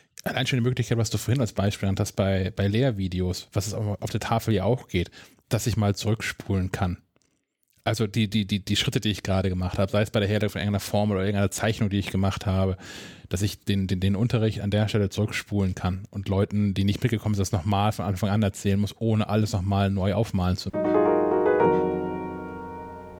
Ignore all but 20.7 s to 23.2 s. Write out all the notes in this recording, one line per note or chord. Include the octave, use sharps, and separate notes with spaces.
G#2 F#3 D#4
D#4 F#4
F4 G#4
F#4 A#4
F#4 A#4
G#4 B4
F2 D#3 F#3 F#4 A#4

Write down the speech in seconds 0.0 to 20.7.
Allein schon die Möglichkeit, was du vorhin als Beispiel hast bei, bei Lehrvideos, was es auf der Tafel ja auch geht dass ich mal zurückspulen kann. Also die, die, die, die Schritte, die ich gerade gemacht habe, sei es bei der Herleitung von irgendeiner Formel oder irgendeiner Zeichnung, die ich gemacht habe, dass ich den, den, den Unterricht an der Stelle zurückspulen kann und Leuten, die nicht mitgekommen sind, das nochmal von Anfang an erzählen muss, ohne alles nochmal neu aufmalen zu